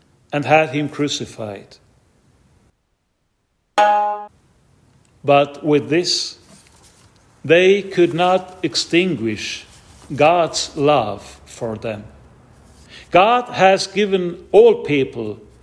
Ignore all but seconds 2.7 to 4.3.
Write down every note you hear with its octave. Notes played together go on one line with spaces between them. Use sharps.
G#3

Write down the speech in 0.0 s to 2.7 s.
and had him crucified.